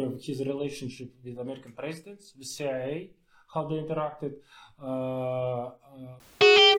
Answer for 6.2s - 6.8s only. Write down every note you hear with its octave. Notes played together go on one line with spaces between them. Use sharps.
F#4 G#4
G4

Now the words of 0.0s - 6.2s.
of his relationship with American presidents, with CIA how they interacted. Uh, uh,